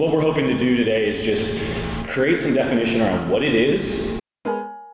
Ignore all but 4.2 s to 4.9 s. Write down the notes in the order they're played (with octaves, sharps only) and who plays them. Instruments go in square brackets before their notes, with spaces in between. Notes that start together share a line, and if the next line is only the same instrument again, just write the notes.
[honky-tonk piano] G#3 B3 [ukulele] A#4 C#5 G#5 B5